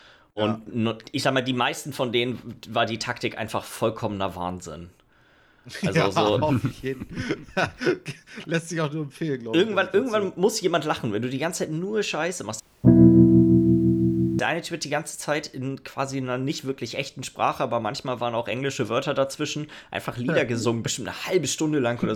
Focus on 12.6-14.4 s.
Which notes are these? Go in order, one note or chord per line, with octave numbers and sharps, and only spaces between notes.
E2 B2 F#3 B3 E4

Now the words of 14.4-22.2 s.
Der eine Typ wird die ganze Zeit in quasi einer nicht wirklich echten Sprache, aber manchmal waren auch englische Wörter dazwischen, einfach Lieder gesungen, bestimmt eine halbe Stunde lang oder